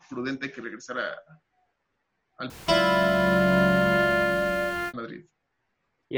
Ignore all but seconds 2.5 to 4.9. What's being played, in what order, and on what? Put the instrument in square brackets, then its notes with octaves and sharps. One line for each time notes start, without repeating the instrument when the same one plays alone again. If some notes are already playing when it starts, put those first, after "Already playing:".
[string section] C#2 F#3 [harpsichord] E4 [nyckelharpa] F4 [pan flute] D5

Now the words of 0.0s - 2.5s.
prudente que regresara al